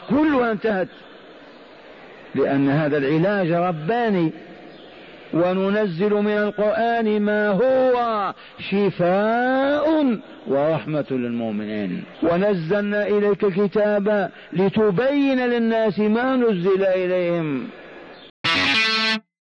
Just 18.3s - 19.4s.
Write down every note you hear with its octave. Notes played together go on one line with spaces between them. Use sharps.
E3
F#2
C#3
A3